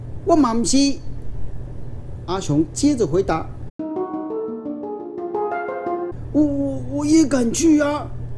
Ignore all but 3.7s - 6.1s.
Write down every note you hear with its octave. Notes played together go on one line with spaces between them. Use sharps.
D#4
F#4
D#4
A4
A#3
D4
G#4
F4
F4
G#4
F5
C5
F4